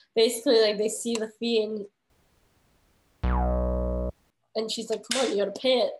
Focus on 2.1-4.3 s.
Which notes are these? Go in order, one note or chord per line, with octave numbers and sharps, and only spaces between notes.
B1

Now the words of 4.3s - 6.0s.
and she's like, come on, you gotta pay it.